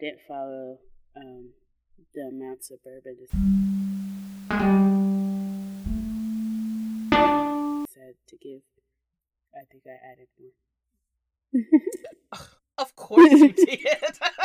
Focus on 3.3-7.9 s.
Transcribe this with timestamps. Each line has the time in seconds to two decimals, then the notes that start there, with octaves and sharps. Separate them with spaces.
3.33 G3
4.50 G#3
4.59 G3
5.86 A3
7.12 D4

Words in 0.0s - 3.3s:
didn't follow um the amounts of bourbon it